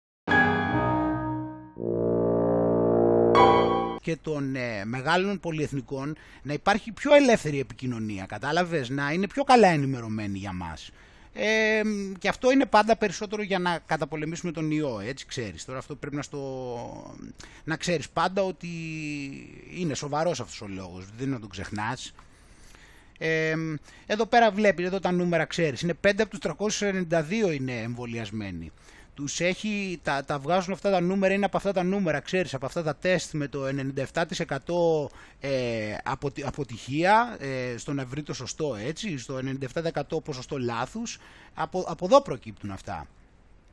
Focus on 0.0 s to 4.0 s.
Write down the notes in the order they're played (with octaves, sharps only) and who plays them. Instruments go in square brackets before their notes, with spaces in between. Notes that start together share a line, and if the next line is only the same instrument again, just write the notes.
[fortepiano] E2 G#4 G5 [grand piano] G2 G#6
[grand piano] B1 [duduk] D#4
[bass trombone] A#1
[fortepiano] G5 B5 C#6